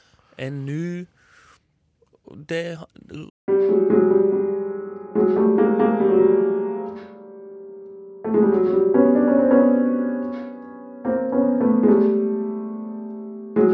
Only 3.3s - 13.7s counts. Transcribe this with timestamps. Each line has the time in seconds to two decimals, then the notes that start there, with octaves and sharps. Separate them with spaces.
3.48 G3
3.69 F#3 G#3
3.90 F#3 G#3
4.10 G3
4.32 G3
5.15 F#3 G#3
5.36 G3 A3
5.58 G#3 A#3
5.79 G#3 A#3
6.00 G3
6.09 F#3
6.18 G3
8.24 A3
8.34 G#3
8.43 G3
8.52 F#3
8.66 F#3
8.73 G3
8.94 B3 C#4
9.15 D4
9.27 C#4
9.39 C4
9.51 B3 C#4
11.05 A#3 C4
11.32 B3 C#4
11.60 A3 B3
11.83 G#3
11.88 G3 A3
13.56 F#3 G#3